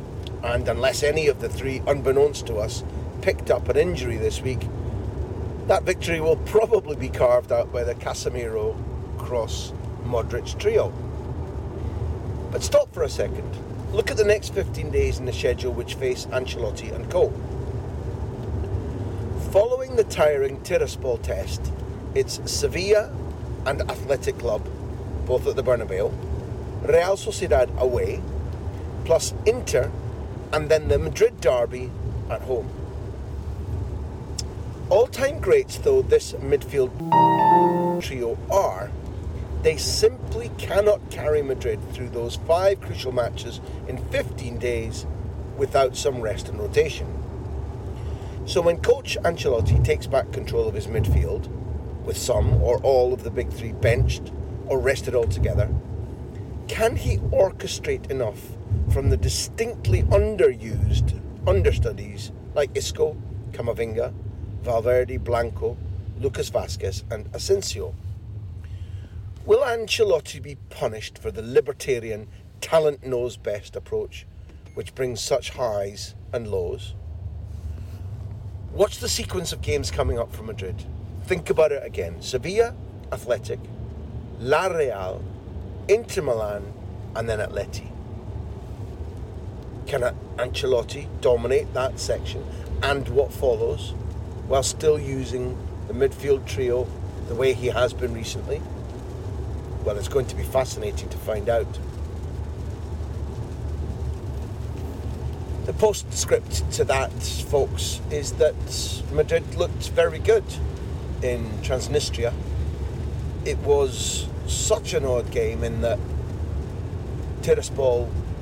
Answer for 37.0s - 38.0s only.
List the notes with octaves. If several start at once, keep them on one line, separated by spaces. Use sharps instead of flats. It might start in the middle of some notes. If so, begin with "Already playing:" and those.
Already playing: E3
C2 A#5
A5
F3